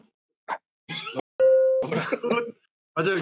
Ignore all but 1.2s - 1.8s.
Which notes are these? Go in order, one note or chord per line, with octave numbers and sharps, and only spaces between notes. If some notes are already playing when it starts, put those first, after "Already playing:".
C5